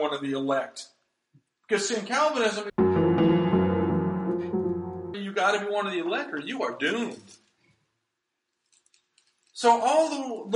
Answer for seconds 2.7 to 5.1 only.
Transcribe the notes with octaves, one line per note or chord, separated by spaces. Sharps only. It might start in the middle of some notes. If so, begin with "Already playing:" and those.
F#2 F#3
E3
F3
E3
F3
F#2 F#3
F3
E3
F3
F#3
F3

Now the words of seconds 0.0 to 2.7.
one of the elect. Because in Calvinism,